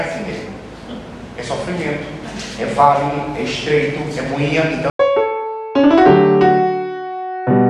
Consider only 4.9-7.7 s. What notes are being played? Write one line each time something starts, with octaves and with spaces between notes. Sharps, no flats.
C#5
A4
C#4
D4
E4
F#4
D3 F#3 A3 G4
F#4
B2 G3